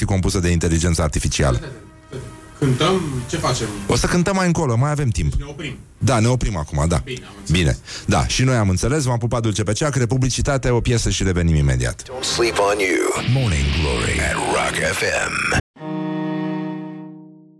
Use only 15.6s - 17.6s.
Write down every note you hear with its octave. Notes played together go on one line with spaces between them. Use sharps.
D#3 F#3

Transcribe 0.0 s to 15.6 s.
compusă de inteligență artificială. Cântăm, ce facem? O să cântăm mai încolo, mai avem timp. Ne oprim. Da, ne oprim acum, da. Bine, am înțeles. Bine. Da, și noi am înțeles, v-am pupat dulce pe ceac, republicitate, o piesă și revenim imediat. Don't sleep on you. Morning Glory at Rock FM.